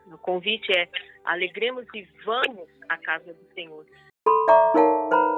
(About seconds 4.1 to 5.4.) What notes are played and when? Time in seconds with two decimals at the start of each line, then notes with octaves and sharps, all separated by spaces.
4.26 A4 B5 C6
4.48 D5 E5 F#5 A#5 C#6 D6
4.74 D#4 A#4 C#5 F5 F#5 A5
5.11 B4 C5 F#5 A#5 B5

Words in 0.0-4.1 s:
O convite é alegremos e vamos à casa do Senhor.